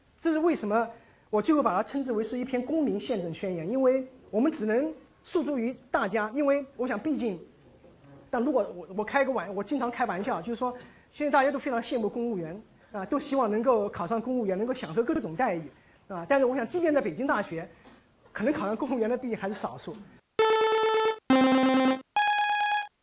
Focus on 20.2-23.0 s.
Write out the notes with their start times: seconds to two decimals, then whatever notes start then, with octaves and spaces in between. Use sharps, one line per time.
20.39 A4
21.30 C4
22.16 G#5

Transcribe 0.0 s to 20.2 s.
这是为什么我最后把它称之为是一篇公民宪政宣言，因为我们只能诉诸于大家。因为我想，毕竟，但如果我我开个玩，我经常开玩笑，就是说，现在大家都非常羡慕公务员啊，都希望能够考上公务员，能够享受各种待遇啊。但是我想，即便在北京大学，可能考上公务员的毕竟还是少数。